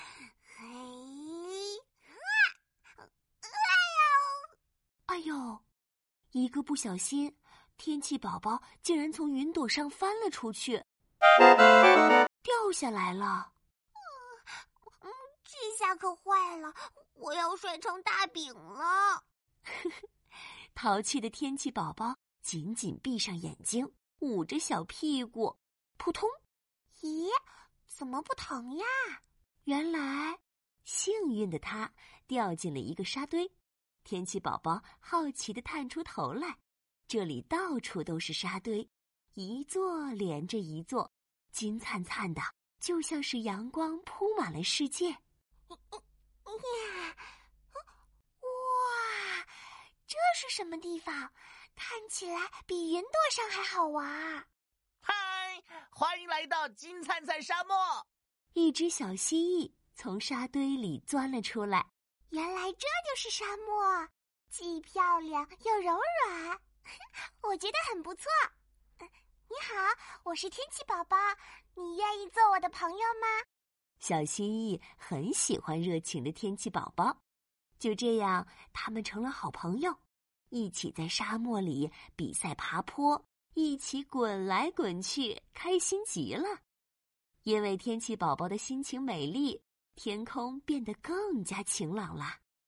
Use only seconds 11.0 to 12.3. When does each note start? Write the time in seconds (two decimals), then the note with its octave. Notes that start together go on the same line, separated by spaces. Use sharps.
11.22 D#5 F5 G5
11.39 B3 F4 G#4 C5 A5 A#5
11.58 A3 C5 F5 B5 E6 F#6
11.83 F#4 C#5 G5 A5 B5 D6
11.95 A3 D#4 F#5 E6
12.09 B3 A4 D5 F#5 A#5